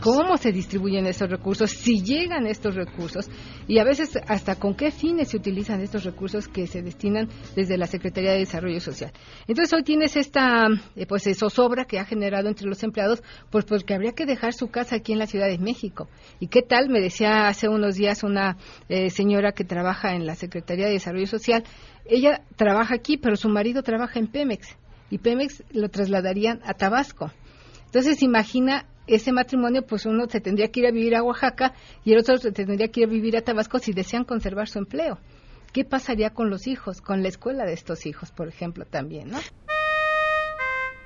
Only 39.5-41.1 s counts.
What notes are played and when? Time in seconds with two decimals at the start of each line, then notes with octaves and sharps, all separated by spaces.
39.70 D#5
40.59 C5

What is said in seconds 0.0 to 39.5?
cómo se distribuyen estos recursos, si llegan estos recursos y a veces hasta con qué fines se utilizan estos recursos que se destinan desde la Secretaría de Desarrollo Social. Entonces hoy tienes esta eh, pues zozobra que ha generado entre los empleados pues porque habría que dejar su casa aquí en la Ciudad de México. ¿Y qué tal? Me decía hace unos días una eh, señora que trabaja en la Secretaría de Desarrollo Social, ella trabaja aquí, pero su marido trabaja en Pemex y Pemex lo trasladarían a Tabasco. Entonces, imagina ese matrimonio, pues uno se tendría que ir a vivir a Oaxaca y el otro se tendría que ir a vivir a Tabasco si desean conservar su empleo. ¿Qué pasaría con los hijos, con la escuela de estos hijos, por ejemplo, también, no?